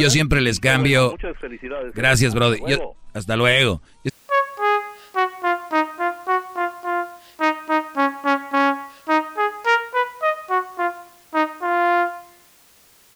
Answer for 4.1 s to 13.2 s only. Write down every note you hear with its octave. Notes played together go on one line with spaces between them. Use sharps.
C#5
G#4
F#4
F4
D#4
F4
F#4
F4
F4
D#4
D#4
C#4
C#4
C#4
D#4
G#4
A#4
B4
D#5
F#4
F4
D#4
F4